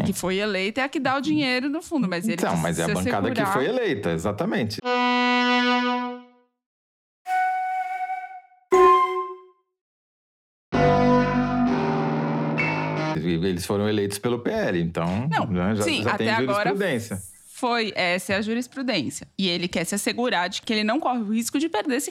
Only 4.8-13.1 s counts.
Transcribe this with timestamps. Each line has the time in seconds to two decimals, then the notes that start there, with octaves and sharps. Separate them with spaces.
4.85 B3
7.27 F#5
8.72 F#4 F#5 C6
10.74 G1 B3
11.67 D#2 C#3 G4
12.58 G#2 D#3 C#7 E7
12.97 D#3